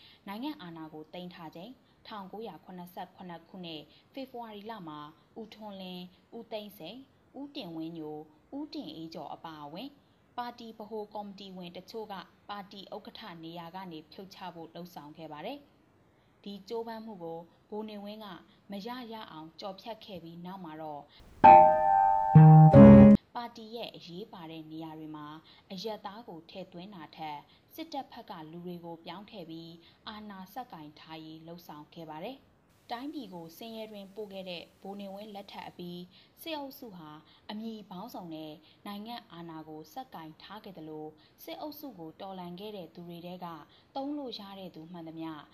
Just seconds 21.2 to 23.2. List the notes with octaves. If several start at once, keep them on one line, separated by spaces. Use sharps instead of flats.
D#5 G5 A5
D#3
F#1 C2 G#3 C#4 C#5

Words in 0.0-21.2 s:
နိုင်ငံအာဏာကိုတင်ထားချိန် 1989ခုနှစ် ဖေဖော်ဝါရီလမှာဦးထွန်းလင်း၊ဦးသိန်းစိန်၊ဦးတင်ဝင်းညို၊ဦးတင်အေးကျော်အပါအဝင်ပါတီဗဟိုကော်မတီဝင်တချို့ကပါတီဥက္ကဋ္ဌနေရာကနေဖြုတ်ချဖို့လှုံ့ဆော်ခဲ့ပါတယ်။ဒီကြိုးပမ်းမှုကိုဘိုးနေဝင်းကမရရအောင်ကြော်ဖြတ်ခဲ့ပြီးနောက်မှာတော့